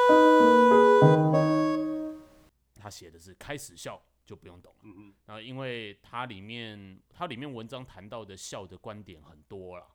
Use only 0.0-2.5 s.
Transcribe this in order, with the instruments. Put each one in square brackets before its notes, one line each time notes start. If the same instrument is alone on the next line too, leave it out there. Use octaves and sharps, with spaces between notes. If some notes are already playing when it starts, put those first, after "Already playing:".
Already playing: [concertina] B4
[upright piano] D#4
A#3
G#4
D#3
[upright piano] D#4 [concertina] C#5